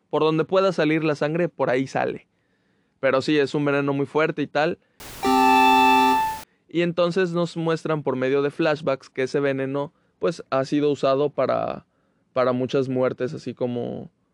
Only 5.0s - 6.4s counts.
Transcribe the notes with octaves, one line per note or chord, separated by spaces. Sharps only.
C4 G4 G5 A5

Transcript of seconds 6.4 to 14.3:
Y entonces nos muestran por medio de flashbacks que ese veneno pues ha sido usado para, para muchas muertes así como,